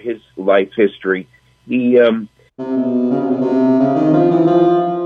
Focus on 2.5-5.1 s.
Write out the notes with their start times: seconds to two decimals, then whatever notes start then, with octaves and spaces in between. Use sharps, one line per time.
2.58 C3
2.76 B2
3.10 C#3
3.20 C3
3.31 B2
3.41 C3
3.79 C#3
3.95 D#3
4.13 F3
4.31 E3
4.47 F3